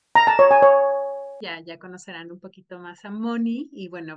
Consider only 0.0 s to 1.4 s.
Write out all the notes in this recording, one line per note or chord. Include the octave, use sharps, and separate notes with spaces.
A#5
A5
C#5
G#5
C#5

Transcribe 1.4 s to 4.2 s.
ya, ya conocerán un poquito más a Moni y bueno,